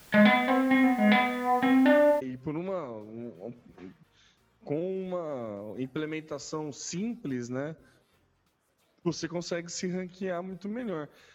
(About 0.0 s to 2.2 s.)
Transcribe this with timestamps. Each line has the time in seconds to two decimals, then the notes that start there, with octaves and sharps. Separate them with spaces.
0.14 G#3
0.25 B3
0.48 C4
0.71 C4
0.84 B3
0.98 G#3
1.12 B3
1.63 C4
1.86 D4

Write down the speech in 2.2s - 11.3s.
E por uma. Um, com uma implementação simples, né? Você consegue se ranquear muito melhor.